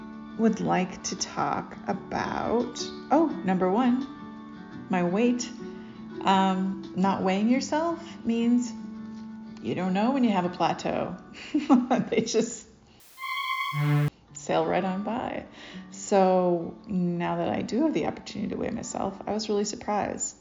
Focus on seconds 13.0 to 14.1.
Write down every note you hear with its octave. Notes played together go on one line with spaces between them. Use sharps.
C6 C#6
D3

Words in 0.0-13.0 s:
would like to talk about, oh, number one, my weight. Um, not weighing yourself means you don't know when you have a plateau. they just